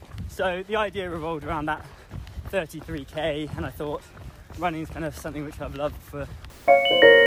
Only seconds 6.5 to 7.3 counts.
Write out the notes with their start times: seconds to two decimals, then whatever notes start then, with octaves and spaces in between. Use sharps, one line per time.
6.68 C#5 F5 C#7
6.85 F#7
6.91 C5
7.02 A#4 C#5 A#6